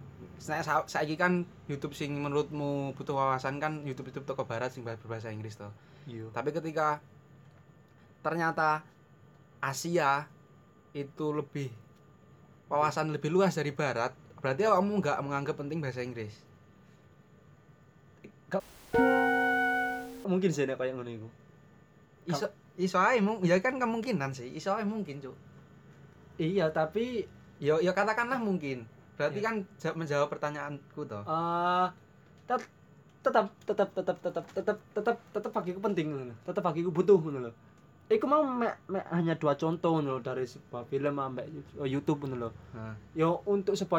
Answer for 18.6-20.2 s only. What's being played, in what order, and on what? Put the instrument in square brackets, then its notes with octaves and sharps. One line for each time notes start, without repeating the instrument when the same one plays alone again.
[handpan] C4 A#4 [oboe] F#5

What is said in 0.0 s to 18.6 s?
saya sa- saiki kan YouTube sing menurutmu butuh wawasan kan YouTube YouTube toko barat sing berbahasa Inggris toh. iya Tapi ketika ternyata Asia itu lebih wawasan lebih luas dari barat, berarti kamu nggak menganggap penting bahasa Inggris. gak